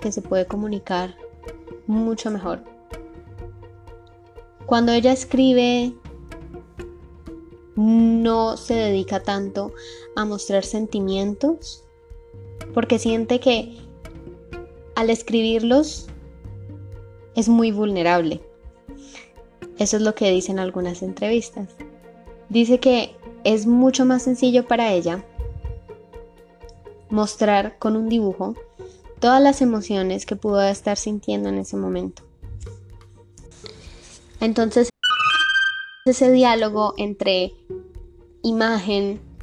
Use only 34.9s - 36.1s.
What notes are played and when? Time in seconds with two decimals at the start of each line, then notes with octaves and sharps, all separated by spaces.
35.04 F#6
35.10 D#6
35.17 E6
35.23 D#6
35.30 G6